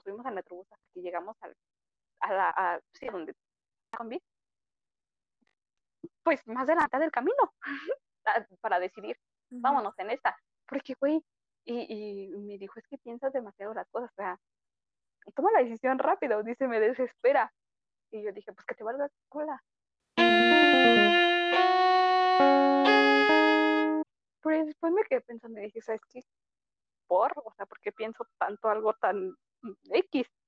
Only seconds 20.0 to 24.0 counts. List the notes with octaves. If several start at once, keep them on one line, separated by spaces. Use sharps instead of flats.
A#3 F4
A3
A#3
D#4
D4
C4
A#3
G#3
F#4
C#4
G#4
D#4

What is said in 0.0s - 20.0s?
subimos al metrobús hasta que llegamos al, a la, a, sí, donde la combi, pues más de la mitad del camino para decidir, vámonos en esta. Porque, güey, y, y me dijo, es que piensas demasiado las cosas, o sea, toma la decisión rápido, dice, me desespera. Y yo dije, pues que te valga cola.